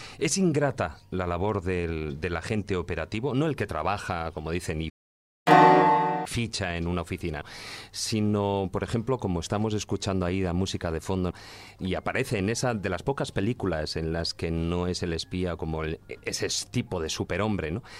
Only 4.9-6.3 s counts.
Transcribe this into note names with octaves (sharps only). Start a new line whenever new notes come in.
F2 D#3 A#3 D4 F#4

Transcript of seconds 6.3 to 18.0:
ficha en una oficina, sino, por ejemplo, como estamos escuchando ahí la música de fondo, y aparece en esa de las pocas películas en las que no es el espía como ese tipo de superhombre, ¿no?